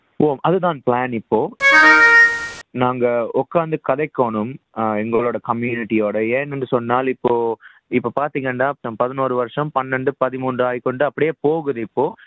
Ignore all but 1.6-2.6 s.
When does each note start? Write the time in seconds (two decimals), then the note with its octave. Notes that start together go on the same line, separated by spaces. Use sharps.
1.62 C#5
1.73 D#4
1.83 A#4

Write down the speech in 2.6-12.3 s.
நாங்க உட்காந்து கதைக்கணும் எங்களோட கம்யூனிட்டியோட ஏன்னு சொன்னால் இப்போ இப்ப பாத்தீங்கன்னா பதினோரு வருஷம் பன்னெண்டு பதிமூன்று ஆயிக்கொண்டு அப்படியே போகுது இப்போ.